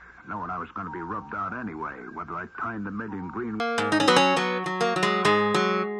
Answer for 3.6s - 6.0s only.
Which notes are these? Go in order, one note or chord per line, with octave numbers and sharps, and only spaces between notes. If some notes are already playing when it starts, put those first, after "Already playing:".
Already playing: A#3
G#2
D#4
C#4
F#3 B3
C#4
F#3 B3
F#3
A#3
F#3
G#3
G#2 G#3
F#3